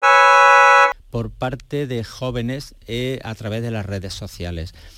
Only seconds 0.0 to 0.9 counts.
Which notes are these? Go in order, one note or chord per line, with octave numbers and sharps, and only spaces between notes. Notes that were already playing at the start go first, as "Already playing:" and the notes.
B4 C#5 G#5 E6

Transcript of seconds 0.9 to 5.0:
por parte de jóvenes eh, a través de las redes sociales.